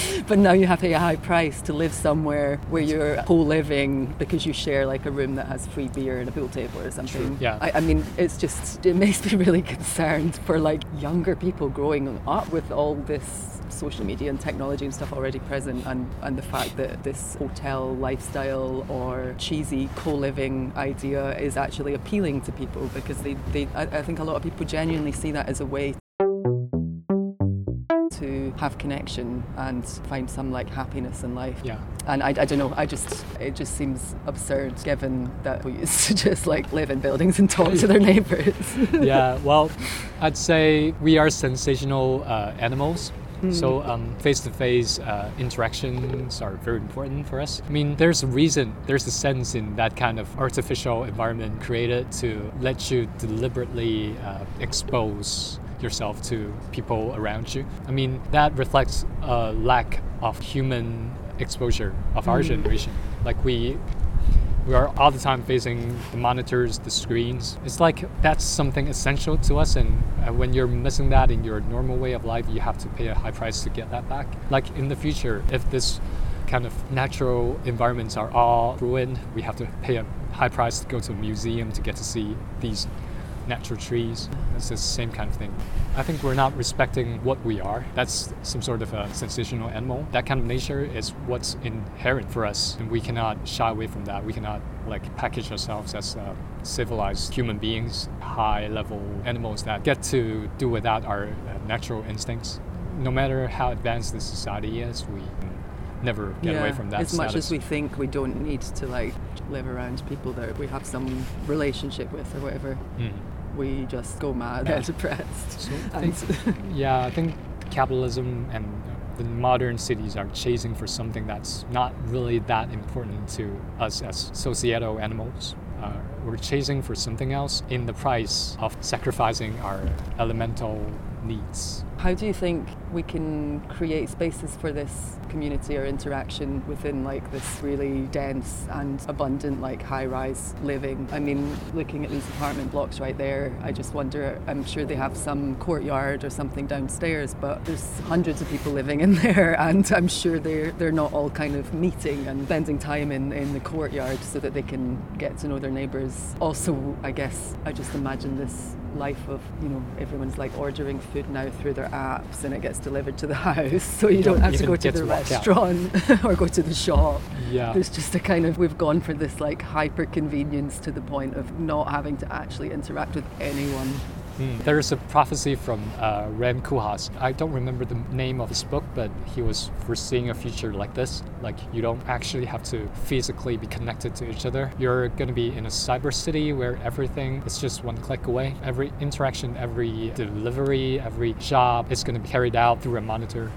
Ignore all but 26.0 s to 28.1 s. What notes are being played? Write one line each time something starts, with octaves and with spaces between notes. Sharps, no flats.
G3
B2
E2
G3
G2
B1
E4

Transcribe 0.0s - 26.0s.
but now you have to pay a high price to live somewhere where you're co-living because you share like a room that has free beer and a pool table or something. yeah. I, I mean, it's just it makes me really concerned for like younger people growing up with all this social media and technology and stuff already present and, and the fact that this hotel lifestyle or cheesy co-living idea is actually appealing to people because they, they I, I think a lot of people genuinely see that as a way